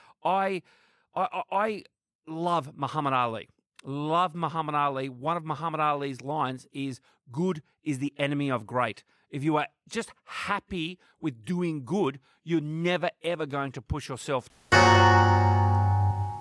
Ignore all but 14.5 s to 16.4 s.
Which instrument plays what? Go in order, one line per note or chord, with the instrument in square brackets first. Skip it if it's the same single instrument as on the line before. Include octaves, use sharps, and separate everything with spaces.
[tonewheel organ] G2 [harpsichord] A#2 F3 F#3 [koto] F#4 [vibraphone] G5 G#5 A#5